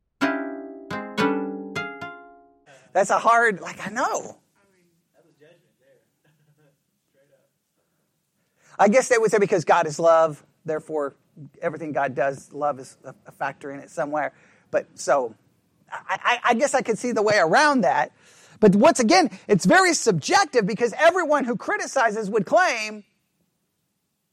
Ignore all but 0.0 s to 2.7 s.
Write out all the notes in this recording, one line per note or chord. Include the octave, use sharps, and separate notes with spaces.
C#4 D4 E4 F4 G4 D#5
G#3 C4
G3 C#4 D4 A4 B4 C#5
G#4 F5
F4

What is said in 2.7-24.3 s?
that's a hard, like, I know. I mean that was judgment there. I guess they would say because God is love, therefore everything God does, love is a factor in it somewhere. But so I, I, guess I could see the way around that. But once again, it's very subjective because everyone who criticizes would claim